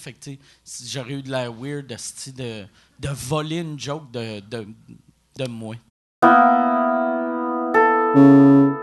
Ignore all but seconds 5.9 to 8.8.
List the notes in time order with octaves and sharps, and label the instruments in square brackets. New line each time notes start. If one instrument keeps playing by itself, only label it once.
[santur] A#3 B3 E4
A4
[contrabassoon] C#3